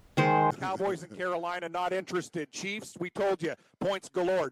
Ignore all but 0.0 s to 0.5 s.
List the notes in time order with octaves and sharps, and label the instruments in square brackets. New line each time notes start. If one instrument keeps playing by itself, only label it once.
[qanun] D#3 G#3 C5